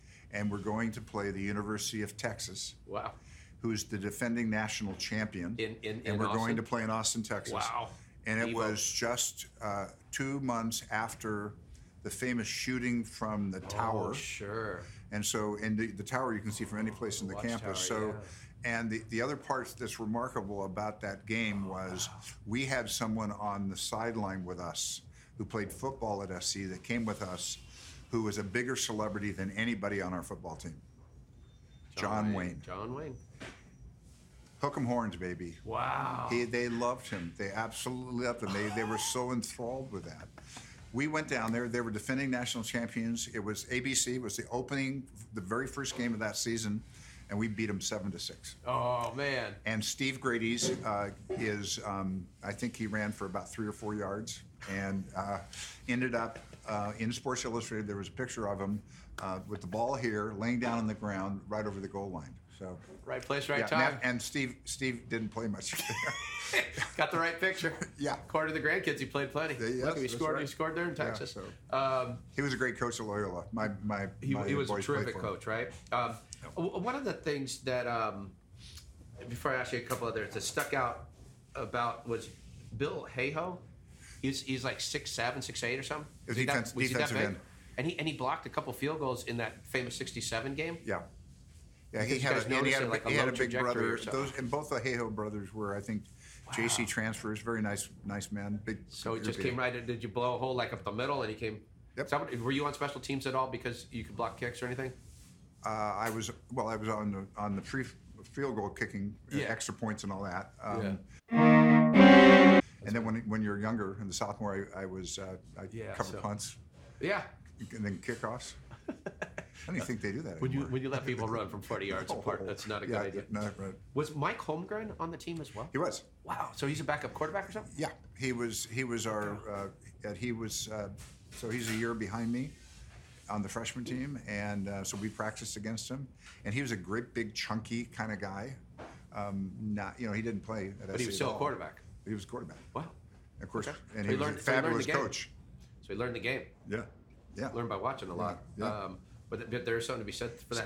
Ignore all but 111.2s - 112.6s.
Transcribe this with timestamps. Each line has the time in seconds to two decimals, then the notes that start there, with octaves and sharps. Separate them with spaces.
111.33 D#3 A#3
111.94 G3 C4 C#4 F#4